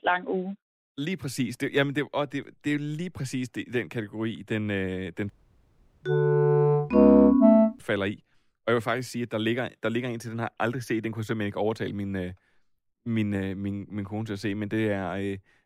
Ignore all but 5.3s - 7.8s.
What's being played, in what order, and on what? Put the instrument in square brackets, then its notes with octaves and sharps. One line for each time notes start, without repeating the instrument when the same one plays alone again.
[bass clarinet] D3 [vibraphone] F#4
[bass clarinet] C#2 [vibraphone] B3 C#4
[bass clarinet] A3